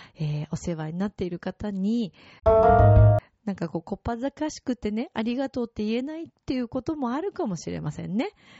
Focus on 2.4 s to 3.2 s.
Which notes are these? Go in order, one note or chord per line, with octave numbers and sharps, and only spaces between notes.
F#2 A3
F#2
A#3
G2
G#2 D#4
A2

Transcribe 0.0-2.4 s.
えー、お世話になっている方に、